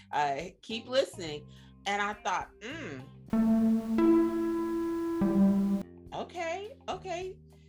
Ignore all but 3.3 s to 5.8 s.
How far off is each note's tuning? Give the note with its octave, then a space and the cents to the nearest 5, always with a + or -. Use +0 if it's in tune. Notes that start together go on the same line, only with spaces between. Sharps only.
A3 +35
E4 +25
G3 +15